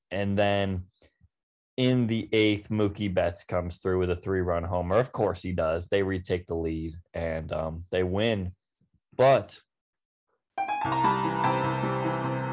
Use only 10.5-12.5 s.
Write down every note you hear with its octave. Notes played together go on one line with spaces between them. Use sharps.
G5
G#5
C2 A5
A#5
G3 A5 B5
E3
C3 G5 A5
C2
G3
E3
C3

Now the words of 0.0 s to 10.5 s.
and then in the eighth, Mookie Betts comes through with a three run homer. Of course he does. They retake the lead and um, they win. But